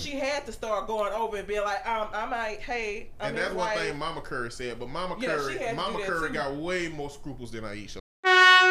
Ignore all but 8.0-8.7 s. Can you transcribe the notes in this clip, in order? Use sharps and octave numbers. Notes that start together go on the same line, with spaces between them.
F#4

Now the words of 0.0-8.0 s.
she had to start going over and being like um I might hey I'm And that's one wife. thing Mama Curry said, but Mama Yeah, Curry, she had to Mama Curry too. got way more scruples than Ayesha.